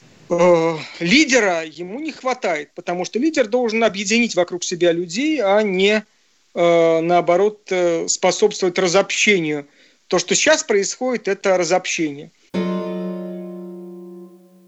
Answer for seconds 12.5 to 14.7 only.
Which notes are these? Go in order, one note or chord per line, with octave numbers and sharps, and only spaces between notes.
F#3 F4 A4 D5 D#5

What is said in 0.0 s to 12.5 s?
лидера ему не хватает, потому что лидер должен объединить вокруг себя людей, а не э, наоборот э, способствовать разобщению. То, что сейчас происходит, это разобщение.